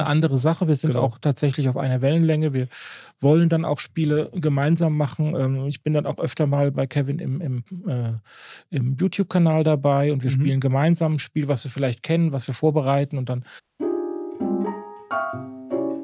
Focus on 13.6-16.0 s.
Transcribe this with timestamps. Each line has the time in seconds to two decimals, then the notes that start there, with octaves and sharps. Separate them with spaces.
13.80 D4 D#4 F4 G4 G#4
14.40 G3 G#3 C4 F4 F#4
14.64 G#4 A#5
15.11 E5 F5 G5 C#6 D#6 F6
15.33 C3
15.70 C#4 E4 F#4 G4 C#5 D5